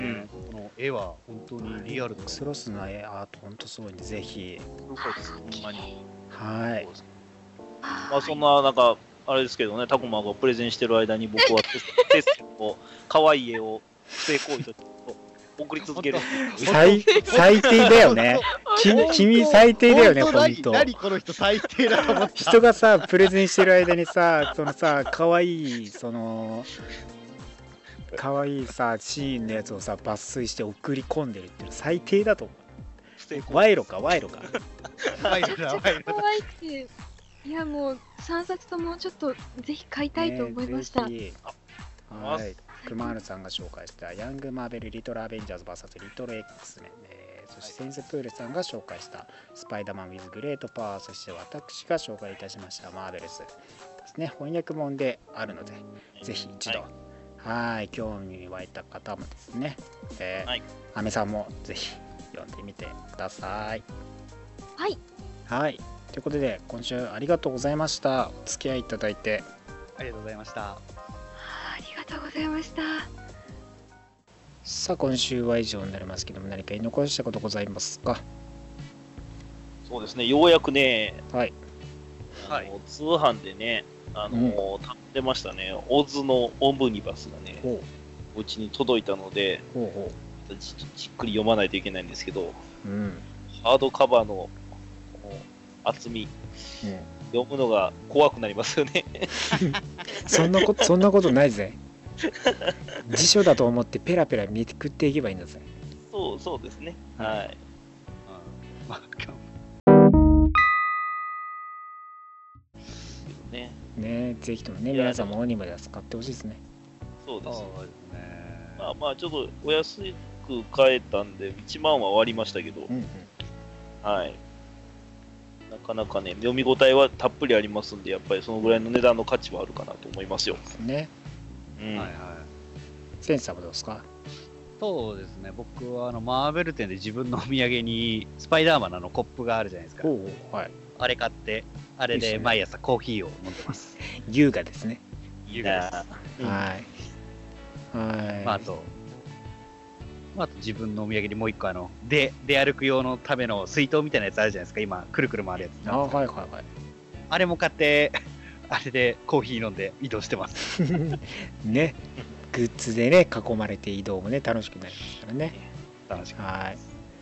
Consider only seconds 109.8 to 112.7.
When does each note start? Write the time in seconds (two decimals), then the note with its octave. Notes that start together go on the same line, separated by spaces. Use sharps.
109.87 D#3 G3 B3
110.13 G1 D2 D#4
110.55 D#6 B6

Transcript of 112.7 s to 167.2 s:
ね、ねぜひともね皆さんもオニムで使ってほしいですねそうです。そうですね。まあまあ、ちょっとお安 く買えたんで、1万は割りましたけど、うんうん はい。なかなかね、読み応えはたっぷりありますんで、やっぱりそのぐらいの値段の価値はあるかなと思いますよ。ねうん。はいはい。センサーもどうですか？そうですね。僕はあのマーベル店で自分のお土産にスパイダーマンのあのコップがあるじゃないですか。ほうほうはいあれ買って、あれで毎朝コーヒーを飲んでます。優雅ですねいいなぁうんはいはいまあ、あと、まあ、あと自分のお土産にもう一個あの、で、出歩く用のための水筒みたいなやつあるじゃないですか。今、くるくる回るやつ。あはいはいはいあれも買って、あれでコーヒー飲んで移動してます。ねグッズでね囲まれて移動もね楽しくなりますからね。楽しく。はい。